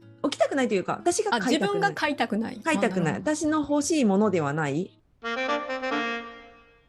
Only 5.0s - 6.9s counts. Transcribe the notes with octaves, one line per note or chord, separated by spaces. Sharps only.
A#3
C4
A#3 D4
C4
C4
D3 A#3